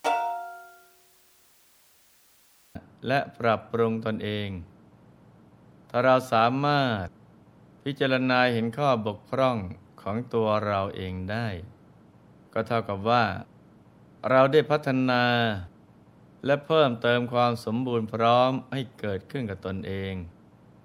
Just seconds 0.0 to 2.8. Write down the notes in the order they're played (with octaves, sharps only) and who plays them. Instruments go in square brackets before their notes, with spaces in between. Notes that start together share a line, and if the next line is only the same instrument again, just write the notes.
[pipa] F#4 A#4 E5 F5